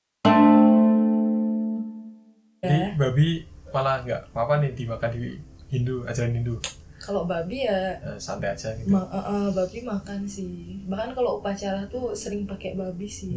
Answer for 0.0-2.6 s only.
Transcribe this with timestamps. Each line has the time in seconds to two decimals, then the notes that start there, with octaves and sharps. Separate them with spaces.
0.25 A3 C4 D4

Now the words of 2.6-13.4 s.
jadi babi malah nggak apa-apa nih dimakan di Hindu ajaran Hindu kalau babi ya Eh, santai aja gitu Ma eh, eh, babi makan sih. Bahkan kalau upacara tuh sering pakai babi sih.